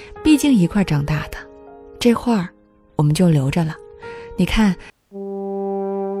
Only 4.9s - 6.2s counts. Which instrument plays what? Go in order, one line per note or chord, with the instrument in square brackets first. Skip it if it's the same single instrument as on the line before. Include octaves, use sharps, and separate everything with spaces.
[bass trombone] G3